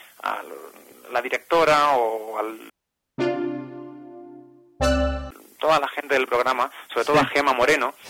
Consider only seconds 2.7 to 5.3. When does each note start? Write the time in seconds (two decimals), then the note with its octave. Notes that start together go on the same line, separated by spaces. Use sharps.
3.18 C3 D4 F4
4.80 C#2 C4 D5 E6 F#6